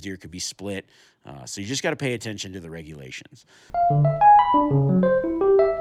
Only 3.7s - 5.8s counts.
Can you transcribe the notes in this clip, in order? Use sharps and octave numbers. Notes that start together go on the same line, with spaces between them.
F5
D3
E5
G#5
B5
D4
C#3
F#3
C5
E4
G4
E5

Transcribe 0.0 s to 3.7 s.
deer could be split. Uh, so you just got to pay attention to the regulations.